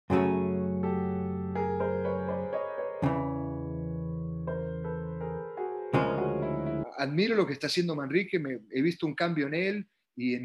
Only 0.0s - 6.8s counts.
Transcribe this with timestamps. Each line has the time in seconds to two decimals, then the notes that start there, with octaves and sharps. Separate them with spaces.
0.10 F#2 C#3 F#3 A3 C#4 F#4 G#4
0.83 G4 A4
1.55 G#4 A#4
1.80 A#4 C5
2.04 B4 C#5
2.28 C5 D5
2.53 C#5 D#5
2.78 B4 C#5
3.02 E2 C#3 E3
4.47 A#4 C5
4.84 A4 B4
5.20 G#4 A#4
5.57 F#4 G#4
5.93 D2 C#3 F3 G#3 C#4 G#4 A#4
6.18 F#4 G#4
6.42 E4
6.66 E4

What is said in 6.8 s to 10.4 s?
admiro lo que está haciendo Manrique, me, he visto un cambio en él y en